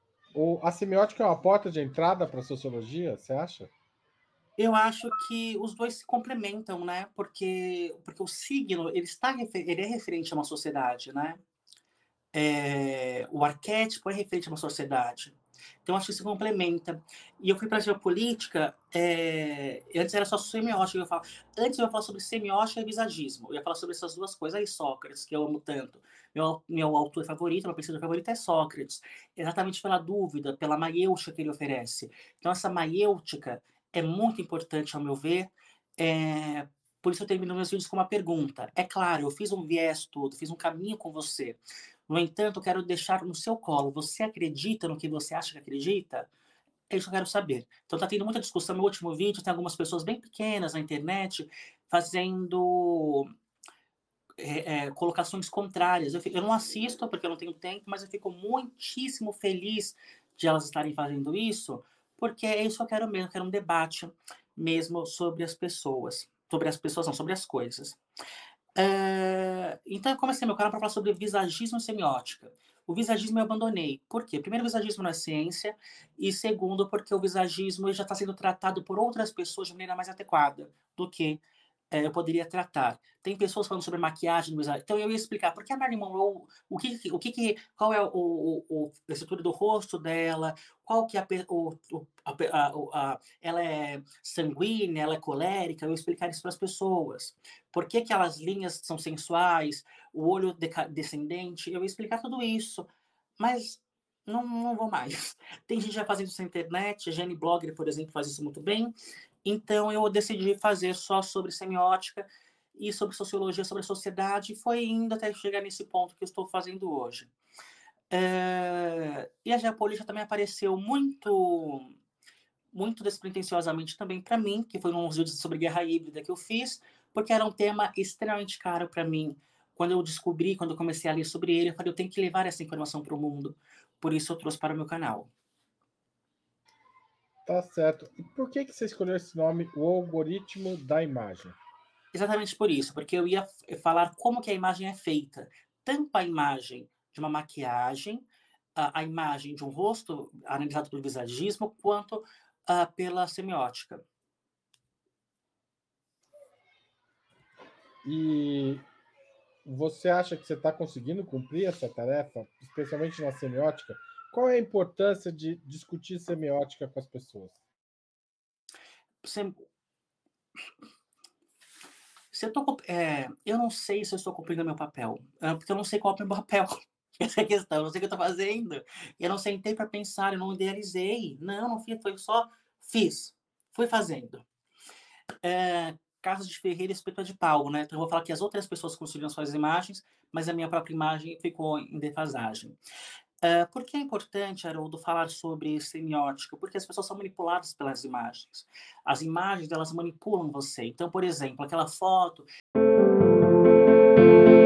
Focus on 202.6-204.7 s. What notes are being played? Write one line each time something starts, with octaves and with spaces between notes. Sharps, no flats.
A3 C4
G3 B3
F3 A3
F3 A3
A3 C4
A3 C4
F3 A3
A3 C4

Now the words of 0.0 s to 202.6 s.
a semiótica é uma porta de entrada para a sociologia, você acha? Eu acho que os dois se complementam, né? Porque, porque o signo ele está ele é referente a uma sociedade, né? É, o arquétipo é referente a uma sociedade. Então, acho que se complementa. E eu fui para a geopolítica, é... antes era só semiótica, eu falo. Antes eu ia falar sobre semiótica e visagismo. Eu ia falar sobre essas duas coisas. Aí, Sócrates, que eu amo tanto. Meu, meu autor favorito, meu pensador favorito é Sócrates. Exatamente pela dúvida, pela maiêutica que ele oferece. Então, essa maiêutica é muito importante, ao meu ver, é, por isso eu termino meus vídeos com uma pergunta. É claro, eu fiz um viés todo, fiz um caminho com você. No entanto, eu quero deixar no seu colo. Você acredita no que você acha que acredita? É isso que eu quero saber. Então tá tendo muita discussão. No último vídeo tem algumas pessoas bem pequenas na internet fazendo é, é, colocações contrárias. Eu, eu, não assisto porque eu não tenho tempo, mas eu fico muitíssimo feliz de elas estarem fazendo isso, porque é isso que eu quero mesmo. Eu quero um debate mesmo sobre as pessoas sobre as pessoas, não, sobre as coisas. É, então, eu comecei meu canal para falar sobre visagismo e semiótica. O visagismo eu abandonei. Por quê? Primeiro, o visagismo não é ciência. E segundo, porque o visagismo já está sendo tratado por outras pessoas de maneira mais adequada do que é, eu poderia tratar. Tem pessoas falando sobre maquiagem Então eu ia explicar por que a Marilyn Monroe, o que, o que, qual é o, o, o a estrutura do rosto dela, qual que é a, o, a, a, a, ela é sanguínea, ela é colérica, eu ia explicar isso para as pessoas. Por que aquelas linhas são sensuais, o olho descendente, eu ia explicar tudo isso. Mas não, não vou mais. Tem gente já fazendo isso na internet, a Jenny Blogger, por exemplo, faz isso muito bem. Então eu decidi fazer só sobre semiótica e sobre sociologia, sobre a sociedade, e foi indo até chegar nesse ponto que eu estou fazendo hoje. É... E a geopolítica também apareceu muito muito despretensiosamente também para mim, que foi uns vídeos sobre guerra híbrida que eu fiz, porque era um tema extremamente caro para mim. Quando eu descobri, quando eu comecei a ler sobre ele, eu falei, eu tenho que levar essa informação para o mundo. Por isso eu trouxe para o meu canal. Tá certo. E por que, que você escolheu esse nome, o algoritmo da imagem? Exatamente por isso, porque eu ia falar como que a imagem é feita. Tanto a imagem de uma maquiagem, a, a imagem de um rosto analisado pelo visagismo, quanto uh, pela semiótica. E você acha que você está conseguindo cumprir essa tarefa, especialmente na semiótica? Qual é a importância de discutir semiótica com as pessoas? Se eu, tô, é, eu não sei se eu estou cumprindo meu papel, é, porque eu não sei qual é o meu papel. Essa é a questão, eu não sei o que eu estou fazendo. Eu não sentei para pensar, eu não idealizei. Não, não fiz, foi só fiz, fui fazendo. É, Carlos de Ferreira e Espeto de Paulo, né? Então eu vou falar que as outras pessoas construíram suas imagens, mas a minha própria imagem ficou em defasagem. Uh, por que é importante, Haroldo, falar sobre semiótica? Porque as pessoas são manipuladas pelas imagens. As imagens, elas manipulam você. Então, por exemplo, aquela foto